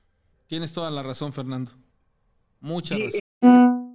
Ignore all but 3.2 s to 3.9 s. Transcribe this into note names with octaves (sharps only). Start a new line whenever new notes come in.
B3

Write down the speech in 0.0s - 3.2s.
Tienes toda la razón, Fernando. Mucha razón.